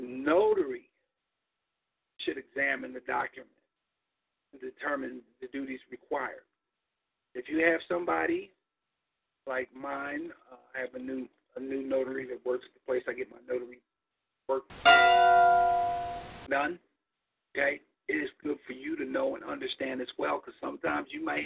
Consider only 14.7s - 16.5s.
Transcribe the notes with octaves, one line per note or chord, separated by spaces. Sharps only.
F#4 A#4 B4 F5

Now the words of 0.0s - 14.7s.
notary should examine the document determine the duties required. If you have somebody like mine, uh, I have a new a new notary that works at the place I get my notary work